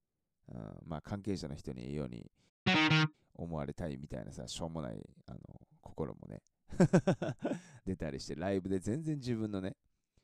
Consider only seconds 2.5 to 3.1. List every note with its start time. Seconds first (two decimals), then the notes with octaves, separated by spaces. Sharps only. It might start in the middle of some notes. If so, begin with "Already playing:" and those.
2.68 F#3
2.75 D#3
2.91 D#3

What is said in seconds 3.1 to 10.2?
思われたいみたいなさ、しょうもないあの心もね出たりして、ライブで全然自分のね、